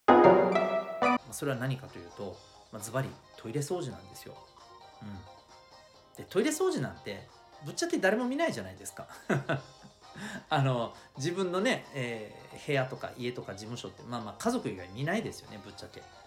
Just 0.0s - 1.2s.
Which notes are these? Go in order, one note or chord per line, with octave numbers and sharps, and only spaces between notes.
B3 C4 D#4 F4 G#4
F#3 G3 A#4 F5
E5 D6
B3 D5 B5 D#6 D7